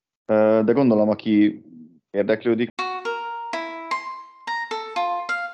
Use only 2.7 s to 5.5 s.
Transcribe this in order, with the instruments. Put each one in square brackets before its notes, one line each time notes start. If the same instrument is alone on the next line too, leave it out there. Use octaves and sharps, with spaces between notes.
[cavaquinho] F#4
A#4
E4
C6
A#5
A4
F4
F5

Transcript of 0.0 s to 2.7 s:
De gondolom, aki érdeklődik,